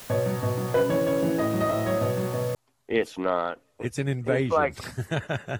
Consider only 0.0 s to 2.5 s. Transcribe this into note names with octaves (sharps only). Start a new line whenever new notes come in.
B2 C#5
F#3
B2
F#3
C#3 B4
E3 C#5
C#3 C#5
E3
A2 D#5
F#3
D#5
A2 E5
F#3 C#5
B2
F#3
B2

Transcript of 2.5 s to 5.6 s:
It's not. It's an invasion. like-